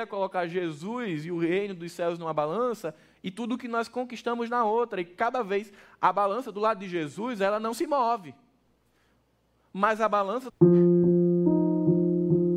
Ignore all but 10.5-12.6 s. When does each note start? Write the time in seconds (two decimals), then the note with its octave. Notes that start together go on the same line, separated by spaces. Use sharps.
10.61 F3
11.04 F3
11.46 D#4
11.87 F3
12.30 F3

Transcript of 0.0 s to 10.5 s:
a colocar Jesus e o reino dos céus numa balança e tudo que nós conquistamos na outra. E cada vez a balança do lado de Jesus, ela não se move. Mas a balança